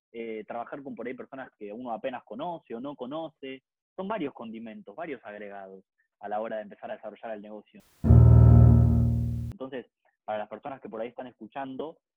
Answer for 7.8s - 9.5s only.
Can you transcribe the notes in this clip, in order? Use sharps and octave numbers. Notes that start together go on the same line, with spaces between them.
A#1 D#2